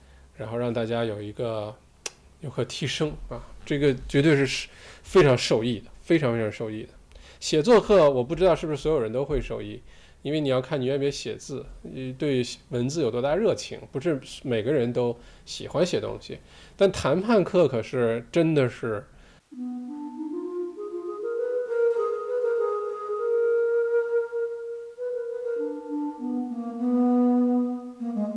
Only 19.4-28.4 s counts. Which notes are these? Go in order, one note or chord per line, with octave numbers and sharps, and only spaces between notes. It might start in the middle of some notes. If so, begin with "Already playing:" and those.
D4
B3
D4
D#4
F4
F4
G#4
F4
G#4
A#4
B4
A#4
A#4
G#4
B4
A#4
G#4
G#4
A#4
B4
A#4
B4
A#4
D4
D4
B3
A#3
B3
A#3
G#3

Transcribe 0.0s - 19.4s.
然后让大家有一个有个提升啊，这个绝对是非常受益的，非常非常受益的。写作课我不知道是不是所有人都会受益。因为你要看你愿不愿意写字，你对文字有多大热情，不是每个人都喜欢写东西。但谈判课可是真的是